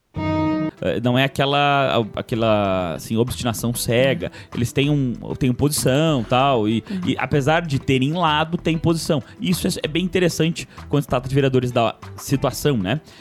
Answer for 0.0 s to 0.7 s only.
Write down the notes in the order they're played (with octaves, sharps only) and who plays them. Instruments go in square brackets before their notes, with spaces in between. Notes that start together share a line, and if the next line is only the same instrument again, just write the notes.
[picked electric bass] F#2 D#3 F#3 [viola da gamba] D#4
[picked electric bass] D#3 F#3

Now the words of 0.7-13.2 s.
eh, Não é aquela, aquela assim, obstinação cega. Eles têm, um, têm posição tal. E, e apesar de terem lado, tem posição. Isso é, é bem interessante quando se trata de vereadores da situação, né?